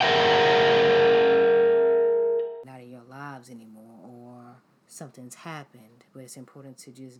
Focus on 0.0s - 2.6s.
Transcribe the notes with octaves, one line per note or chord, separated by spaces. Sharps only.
G#4 A#4 B4 E5 F#5 G5